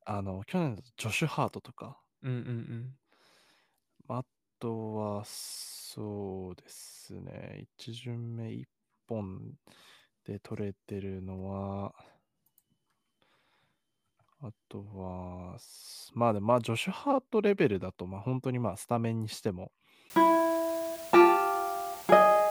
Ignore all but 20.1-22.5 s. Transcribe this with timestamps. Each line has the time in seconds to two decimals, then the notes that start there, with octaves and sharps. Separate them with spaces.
20.16 E4
21.13 F4 G4 A5
22.09 G#4 D#5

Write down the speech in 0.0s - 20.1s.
あの、去年だとジョシュ・ハートとか、うんうんうん。あとは、そうですね、一巡目一本で取れてるのは、あとは、すまあでも、まあ、ジョシュ・ハートレベルだと、まあ本当にまあスタメンにしても